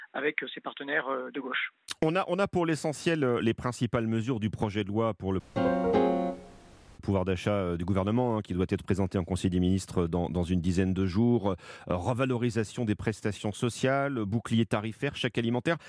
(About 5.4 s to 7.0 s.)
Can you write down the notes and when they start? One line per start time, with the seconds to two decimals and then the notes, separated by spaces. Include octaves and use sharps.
5.56 F#3 C4 F4
5.65 C5
5.84 A#4
5.93 F#3 C4 F4 G#4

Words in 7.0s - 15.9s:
pouvoir d'achat du gouvernement hein, qui doit être présenté en Conseil des ministres dans, dans une dizaine de jours. revalorisation des prestations sociales, bouclier tarifaire, chèque alimentaire.